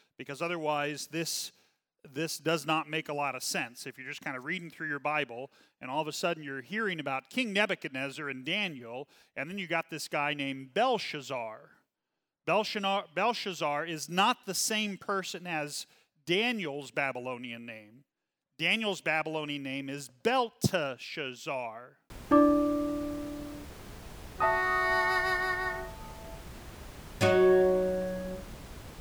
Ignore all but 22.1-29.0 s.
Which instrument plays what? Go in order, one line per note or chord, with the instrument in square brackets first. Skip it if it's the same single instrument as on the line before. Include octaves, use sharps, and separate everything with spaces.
[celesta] D4 E4 D5 D6
[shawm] F#4 [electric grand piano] E5 A5 D#6
[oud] F#3 D#4 F#4